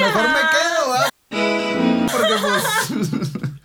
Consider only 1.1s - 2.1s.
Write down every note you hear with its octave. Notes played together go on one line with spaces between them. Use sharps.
G#3 E4 B4
F2 A#3 D#4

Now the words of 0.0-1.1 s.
mejor me quedo, ¿va?